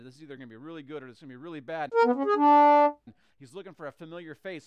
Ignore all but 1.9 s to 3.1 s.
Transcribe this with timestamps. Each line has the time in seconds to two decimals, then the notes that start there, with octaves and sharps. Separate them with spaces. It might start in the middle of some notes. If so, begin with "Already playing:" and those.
1.94 A#4
2.05 B3
2.15 C#4
2.26 G#4
2.36 D4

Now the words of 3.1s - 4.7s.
And he's looking for a familiar face.